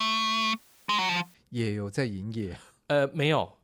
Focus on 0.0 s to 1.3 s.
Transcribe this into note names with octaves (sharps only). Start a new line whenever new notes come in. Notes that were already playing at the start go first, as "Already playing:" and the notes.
Already playing: A3
G#3
F#3
F3